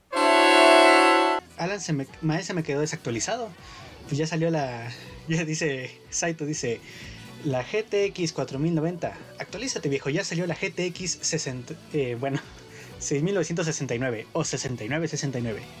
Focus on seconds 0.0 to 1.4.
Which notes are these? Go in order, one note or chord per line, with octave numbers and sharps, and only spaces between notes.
D4 E4 F#4 C5 C#5 E5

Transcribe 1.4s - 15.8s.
Alan se me, se me quedó desactualizado. Pues ya salió la. Ya dice. Saito dice. La GTX 4090. Actualízate, viejo. Ya salió la GTX 60. Eh, bueno, 6969 o 6969.